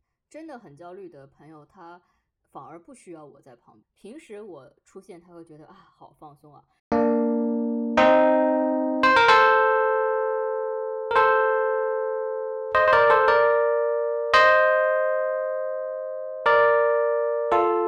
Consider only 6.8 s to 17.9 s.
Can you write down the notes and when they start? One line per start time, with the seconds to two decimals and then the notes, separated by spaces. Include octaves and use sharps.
6.92 A#3 D4
7.97 C4 D#4
9.03 C5
9.16 A#4
9.28 A4 C5
11.11 A#4
11.16 A4 C5
12.75 C5 D#5
12.88 C5
12.93 A#4 D5
13.10 A4 C5
13.28 A#4 D5
14.34 C5 D#5
16.46 A#4 D5
17.52 F4 A4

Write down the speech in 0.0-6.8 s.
真的很焦虑的朋友，他反而不需要我在旁边。平时我出现，他会觉得啊好放松啊。